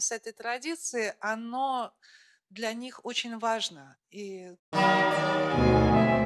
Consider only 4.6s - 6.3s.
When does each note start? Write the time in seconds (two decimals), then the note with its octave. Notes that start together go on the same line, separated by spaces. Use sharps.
4.73 D#3 F#3 A#3
5.11 D#2 D5
5.52 D2 B2 G#5
5.92 A3 C4 E5